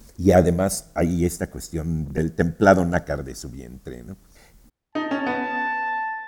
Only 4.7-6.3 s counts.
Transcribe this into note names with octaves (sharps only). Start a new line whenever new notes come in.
D#4 A5
C#4
B3